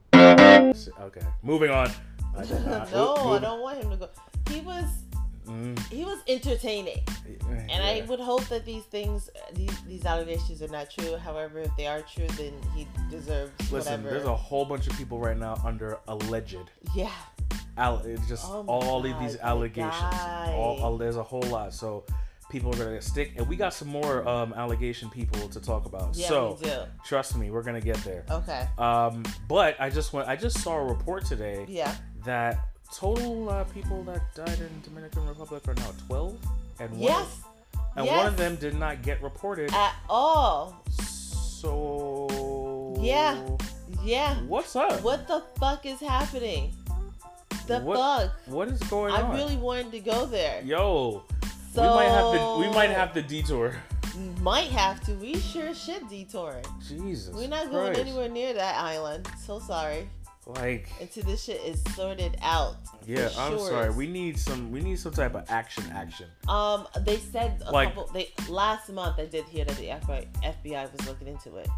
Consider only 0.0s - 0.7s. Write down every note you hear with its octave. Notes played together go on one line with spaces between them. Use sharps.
F2 C4
G2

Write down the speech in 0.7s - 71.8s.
Mm. Okay, moving on. I did not. no, Oop, I don't want him to go. He was Mm, he was entertaining, and I would hope that these things, these these allegations are not true. However, if they are true, then he deserves Listen, whatever. there's a whole bunch of people right now under alleged. yeah, it's just Oh all of these allegations. All, all- there's a whole lot. So people are gonna stick, and we got some more um, allegation people to talk about. yeah, so we do. trust me, we're gonna get there. Okay, Um, but I just went. I just saw a report today yeah. that total uh, people that died in Dominican Republic are now 12, and one Yes, and yes. one of them did not get reported. at all. So Yeah. Yeah. what's up? What the fuck is happening? The What- fuck? What is going on? I really wanted to go there. Yo, So we might have to. We might have to detour. Might have to. We sure should detour. Jesus. We're not going anywhere near that island. So sorry. Like, Until this shit is sorted out. yeah, I'm sorry. We need some. We need some type of action. Action. Um, they said a Like- couple. They last month I did hear that the FBI, FBI was looking into it.